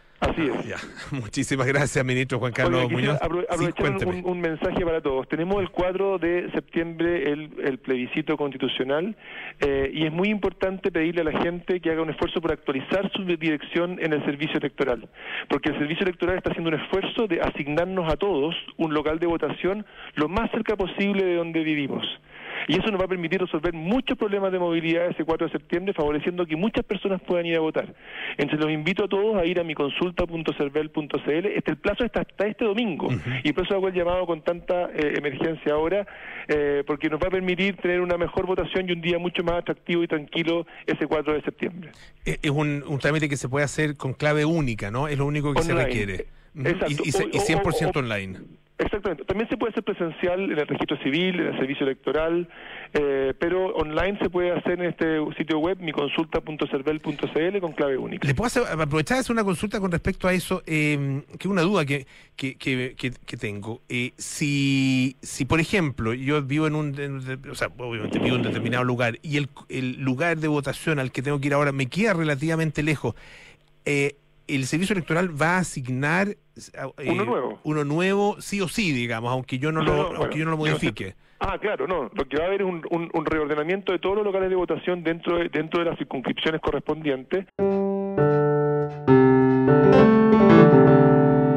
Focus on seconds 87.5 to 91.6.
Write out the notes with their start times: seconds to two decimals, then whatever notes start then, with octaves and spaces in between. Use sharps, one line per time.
87.59 G3
88.17 D3
89.08 C3
89.67 D3
89.83 G3
89.92 C4
89.98 A3
90.32 A3
90.40 G3
90.49 E3
90.58 D3
90.72 C3
90.87 D3